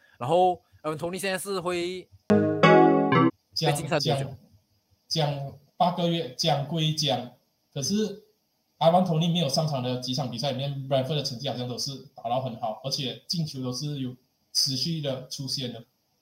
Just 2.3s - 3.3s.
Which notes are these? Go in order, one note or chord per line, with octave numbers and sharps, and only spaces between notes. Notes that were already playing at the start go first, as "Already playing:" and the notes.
Already playing: G#2 D#3 G#3
E3 G#3 C#4 F#4
C3 E3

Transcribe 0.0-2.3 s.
然后埃文托尼现在是会